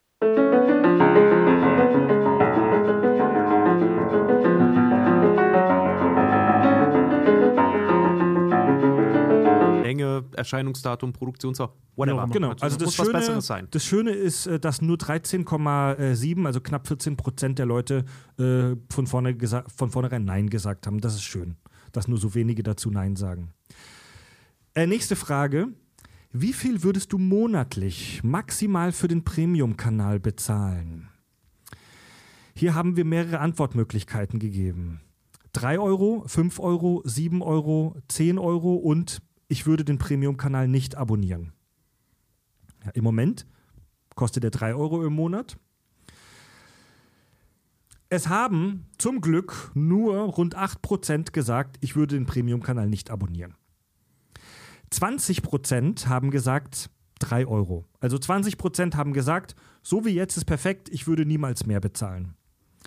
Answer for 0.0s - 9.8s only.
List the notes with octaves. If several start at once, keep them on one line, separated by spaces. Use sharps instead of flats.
A3
C#4
B3
D4
F3
C#2
G#3
F3
F2
F#1
B3
C#3
G#3
F#2
B1
A2
G#3
G#3
B3
D2
G#2
G#2
F3
A2
F#1
G#3
B3
F3
B2
B2
G#1
F3
G#3
F#4
F#3
F#2
F#1
F2
G#1
G#1
A1
C#4
D3
F2
D4
G#3
B3
F#2
G#3
F3
F3
F3
F3
A1
C#3
C#3
A2
D4
A3
G#2
F3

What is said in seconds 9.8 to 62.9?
Länge, Erscheinungsdatum, Produktionsdauer, whatever. Genau. Genau, Also, also das muss was Schöne, Besseres sein. das Schöne ist, äh, dass nur 13,7, also knapp 14 Prozent der Leute äh, von, vorne von vornherein Nein gesagt haben. Das ist schön, dass nur so wenige dazu Nein sagen. Äh, nächste Frage. Wie viel würdest du monatlich maximal für den Premium-Kanal bezahlen? Hier haben wir mehrere Antwortmöglichkeiten gegeben. 3 Euro, 5 Euro, 7 Euro, 10 Euro und ich würde den Premium-Kanal nicht abonnieren. Ja, Im Moment kostet er 3 Euro im Monat. Es haben zum Glück nur rund 8% gesagt, ich würde den Premium-Kanal nicht abonnieren. 20% haben gesagt 3 Euro. Also 20% haben gesagt, so wie jetzt ist perfekt, ich würde niemals mehr bezahlen.